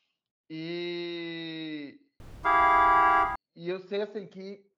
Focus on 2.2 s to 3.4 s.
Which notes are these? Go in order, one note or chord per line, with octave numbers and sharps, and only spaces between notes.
E4 G4 G#4 F5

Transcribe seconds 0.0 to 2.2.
E,